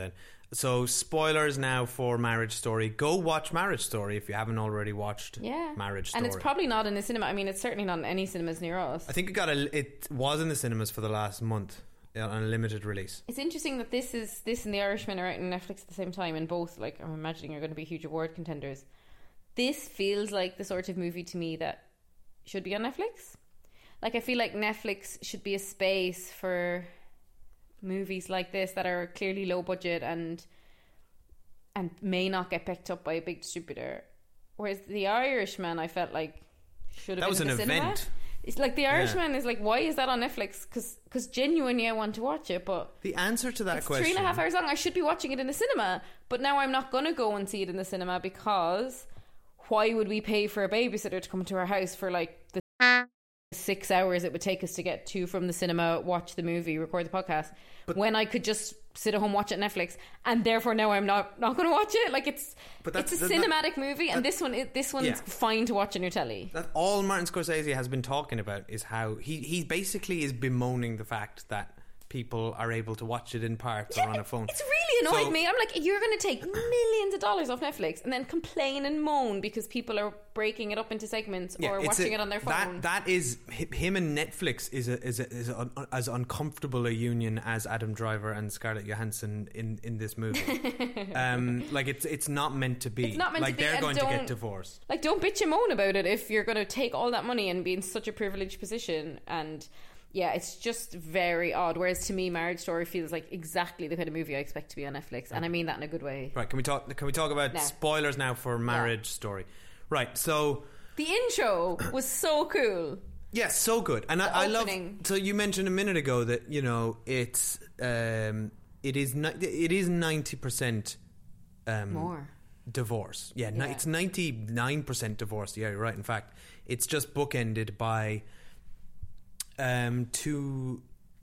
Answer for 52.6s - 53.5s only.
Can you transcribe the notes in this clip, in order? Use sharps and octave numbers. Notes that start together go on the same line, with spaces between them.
B3